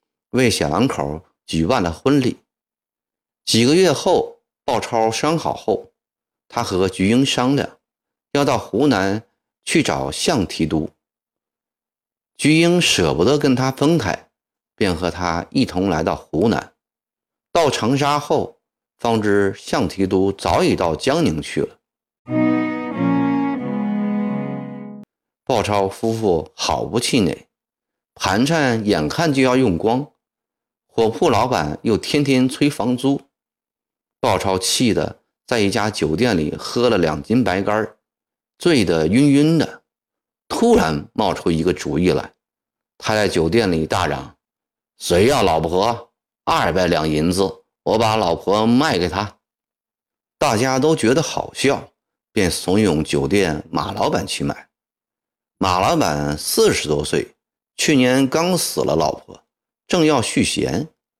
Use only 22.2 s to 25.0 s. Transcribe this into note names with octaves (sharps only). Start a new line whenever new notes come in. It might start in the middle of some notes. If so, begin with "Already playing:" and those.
B2 F#3 B3 D#4
A#2 F3 A#3 C#4
C#3 F3 G#3 B3
C#3 F#3